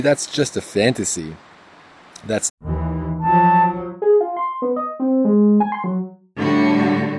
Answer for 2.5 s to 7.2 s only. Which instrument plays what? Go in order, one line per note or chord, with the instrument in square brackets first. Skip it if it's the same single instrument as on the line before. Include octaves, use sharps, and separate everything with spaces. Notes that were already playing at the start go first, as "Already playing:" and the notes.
[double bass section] D#2 E3
[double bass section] F3 F#3 [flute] A5
[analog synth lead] G#4
F4
C6
B3
D#5
C4
G#3
G#5
C6
F#3
[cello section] A2 D3 G3 F#4